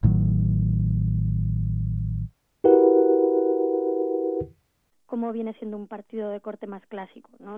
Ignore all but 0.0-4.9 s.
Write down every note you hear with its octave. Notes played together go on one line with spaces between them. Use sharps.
A1 A2 D#3 F#3
E4 F#4 G4 A#4 B4 F#5